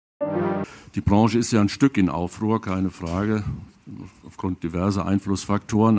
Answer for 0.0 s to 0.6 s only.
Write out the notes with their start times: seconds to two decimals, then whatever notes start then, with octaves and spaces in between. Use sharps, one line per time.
0.20 G2 D#3 G3 D4
0.35 F3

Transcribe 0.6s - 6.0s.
die Branche ist ja ein Stück in Aufruhr, keine Frage, aufgrund diverser Einflussfaktoren.